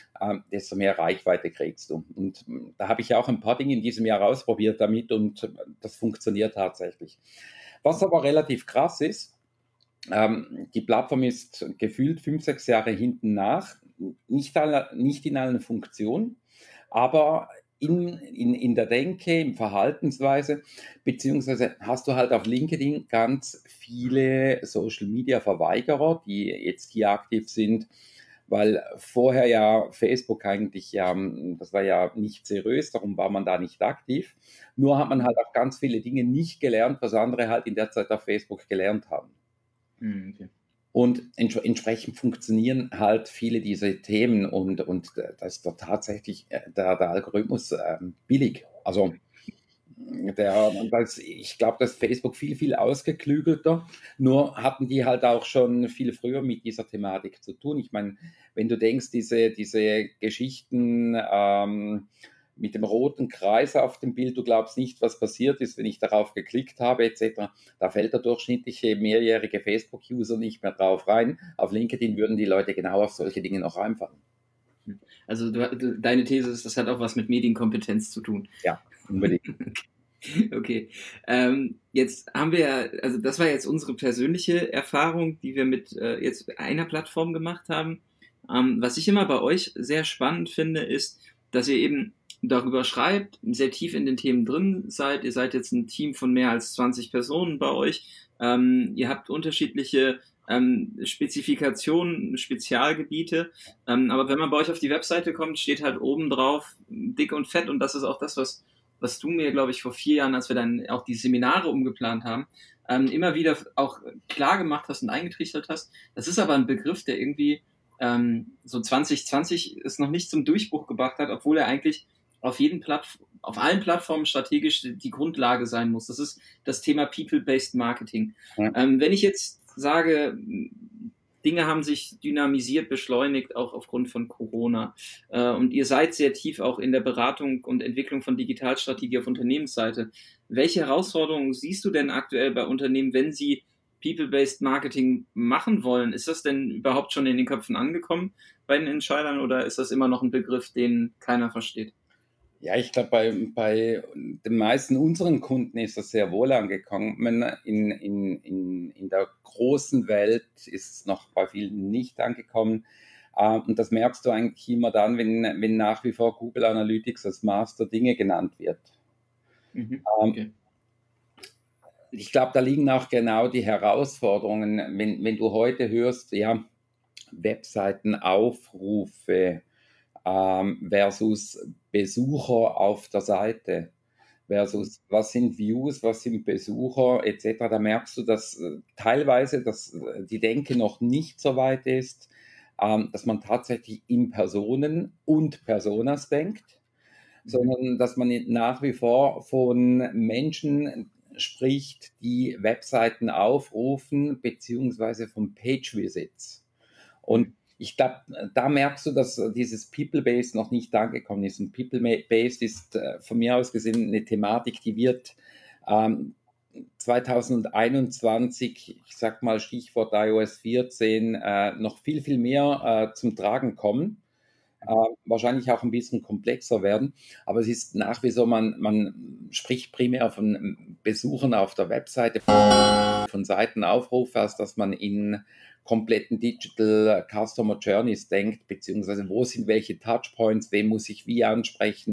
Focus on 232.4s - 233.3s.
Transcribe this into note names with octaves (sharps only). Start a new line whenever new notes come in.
G#2
F#4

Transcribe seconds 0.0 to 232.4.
ähm, desto mehr Reichweite kriegst du. Und ähm, da habe ich auch ein paar Dinge in diesem Jahr ausprobiert damit und das funktioniert tatsächlich. Was aber relativ krass ist, ähm, die Plattform ist gefühlt fünf, sechs Jahre hinten nach, nicht, alle, nicht in allen Funktionen, aber in, in, in der Denke, im Verhaltensweise, beziehungsweise hast du halt auf LinkedIn ganz viele Social Media Verweigerer, die jetzt hier aktiv sind, weil vorher ja Facebook eigentlich ja, das war ja nicht seriös, darum war man da nicht aktiv. Nur hat man halt auch ganz viele Dinge nicht gelernt, was andere halt in der Zeit auf Facebook gelernt haben. Hm, okay. Und ents entsprechend funktionieren halt viele dieser Themen und, und das ist doch tatsächlich äh, der, der Algorithmus ähm, billig. Also der, das, ich glaube, dass Facebook viel, viel ausgeklügelter. Nur hatten die halt auch schon viel früher mit dieser Thematik zu tun. Ich meine, wenn du denkst, diese, diese Geschichten, ähm, mit dem roten Kreis auf dem Bild, du glaubst nicht, was passiert ist, wenn ich darauf geklickt habe, etc. Da fällt der durchschnittliche mehrjährige Facebook-User nicht mehr drauf rein. Auf LinkedIn würden die Leute genau auf solche Dinge noch reinfallen. Also du, deine These ist, das hat auch was mit Medienkompetenz zu tun. Ja, unbedingt. okay. Ähm, jetzt haben wir, also das war jetzt unsere persönliche Erfahrung, die wir mit äh, jetzt einer Plattform gemacht haben. Ähm, was ich immer bei euch sehr spannend finde, ist, dass ihr eben darüber schreibt, sehr tief in den Themen drin seid. Ihr seid jetzt ein Team von mehr als 20 Personen bei euch. Ähm, ihr habt unterschiedliche ähm, Spezifikationen, Spezialgebiete. Ähm, aber wenn man bei euch auf die Webseite kommt, steht halt oben drauf dick und fett. Und das ist auch das, was, was du mir, glaube ich, vor vier Jahren, als wir dann auch die Seminare umgeplant haben, ähm, immer wieder auch klar gemacht hast und eingetrichtert hast. Das ist aber ein Begriff, der irgendwie ähm, so 2020 es noch nicht zum Durchbruch gebracht hat, obwohl er eigentlich auf jeden Platt, auf allen Plattformen strategisch die Grundlage sein muss. Das ist das Thema People-Based Marketing. Ja. Ähm, wenn ich jetzt sage, Dinge haben sich dynamisiert, beschleunigt, auch aufgrund von Corona. Äh, und ihr seid sehr tief auch in der Beratung und Entwicklung von Digitalstrategie auf Unternehmensseite. Welche Herausforderungen siehst du denn aktuell bei Unternehmen, wenn sie People-Based Marketing machen wollen? Ist das denn überhaupt schon in den Köpfen angekommen bei den Entscheidern oder ist das immer noch ein Begriff, den keiner versteht? Ja, ich glaube, bei, bei den meisten unseren Kunden ist das sehr wohl angekommen. In, in, in, in der großen Welt ist es noch bei vielen nicht angekommen. Ähm, und das merkst du eigentlich immer dann, wenn, wenn nach wie vor Google Analytics als Master Dinge genannt wird. Mhm, ähm, okay. Ich glaube, da liegen auch genau die Herausforderungen, wenn, wenn du heute hörst, ja, Webseitenaufrufe, ähm, versus Besucher auf der Seite versus was sind Views, was sind Besucher etc. Da merkst du, dass äh, teilweise dass äh, die Denke noch nicht so weit ist, ähm, dass man tatsächlich in Personen und Personas denkt, mhm. sondern dass man nach wie vor von Menschen spricht, die Webseiten aufrufen, beziehungsweise von Page Visits. Und ich glaube, da merkst du, dass dieses People-Based noch nicht angekommen ist. Und People-Based ist äh, von mir aus gesehen eine Thematik, die wird ähm, 2021, ich sag mal Stichwort iOS 14, äh, noch viel, viel mehr äh, zum Tragen kommen. Äh, wahrscheinlich auch ein bisschen komplexer werden. Aber es ist nach wie vor, man, man spricht primär von Besuchern auf der Webseite,